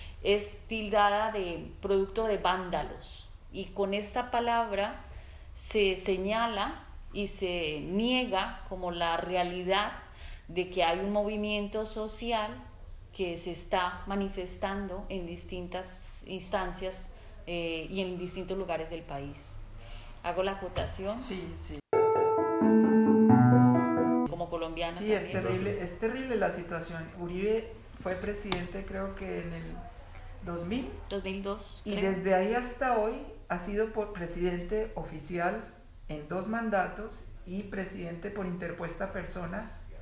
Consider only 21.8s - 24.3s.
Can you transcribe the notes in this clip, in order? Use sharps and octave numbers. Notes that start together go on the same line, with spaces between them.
A4
A4
E4
A3
A3
A3
B2
B3
E4
B3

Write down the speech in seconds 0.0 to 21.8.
es tildada de producto de vándalos y con esta palabra se señala y se niega como la realidad de que hay un movimiento social que se está manifestando en distintas instancias eh, y en distintos lugares del país. Hago la acotación sí, sí.